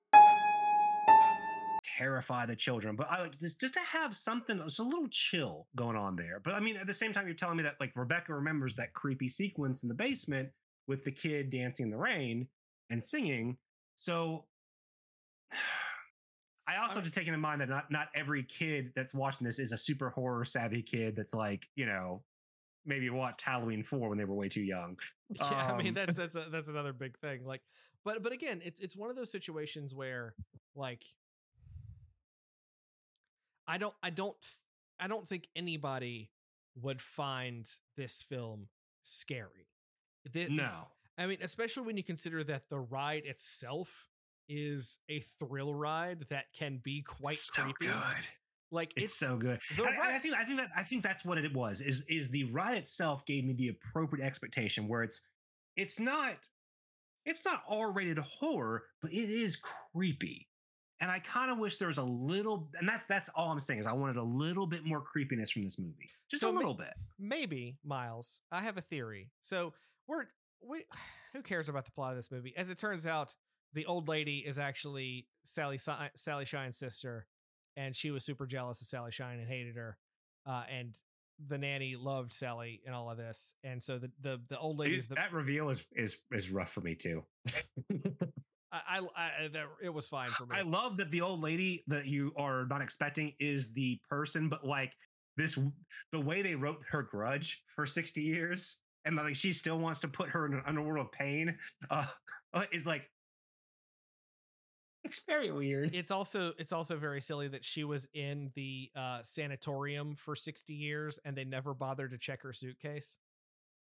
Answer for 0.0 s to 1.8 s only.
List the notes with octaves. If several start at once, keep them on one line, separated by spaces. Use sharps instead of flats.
G#5
A5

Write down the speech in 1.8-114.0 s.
terrify the children, but I like just just to have something, it's a little chill going on there. But I mean, at the same time, you're telling me that like Rebecca remembers that creepy sequence in the basement with the kid dancing in the rain and singing. So I also I mean- just taken in mind that not not every kid that's watching this is a super horror savvy kid that's like, you know, maybe watched Halloween 4 when they were way too young. Yeah, I mean Um, that's that's a, that's another big thing. Like, but but again, it's it's one of those situations where like I don't I don't I don't think anybody would find this film scary. The- No. I mean, especially when you consider that the ride itself is a thrill ride that can be quite so creepy. good. Like It's, it's, so good. And I- I think I think that I think that's what it was. Is is the ride itself gave me the appropriate expectation where it's it's not it's not R-rated horror, but it is creepy. And I kind of wish there was a little and that's that's all I'm saying is I wanted a little bit more creepiness from this movie. Just So a little bit. maybe Miles. I have a theory. So we're we who cares about the plot of this movie? As it turns out, the old lady is actually Sally Sally Shine's sister, and she was super jealous of Sally Shine and hated her. Uh, and the nanny loved Sally and all of this, and so the the the old lady the that reveal is is is rough for me too. I, I, I that it was fine for me. I love that the old lady that you are not expecting is the person, but like this, the way they wrote her grudge for 60 years and like she still wants to put her in an underworld of pain uh, is like, it's very weird. it's also it's also very silly that she was in the uh, sanatorium for sixty years and they never bothered to check her suitcase.